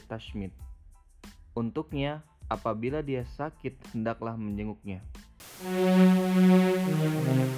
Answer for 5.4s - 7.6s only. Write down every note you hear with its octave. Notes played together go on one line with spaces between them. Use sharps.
F#3
F#3
D#3
C3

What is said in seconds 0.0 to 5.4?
tashmid. Untuknya, apabila dia sakit, hendaklah menjenguknya.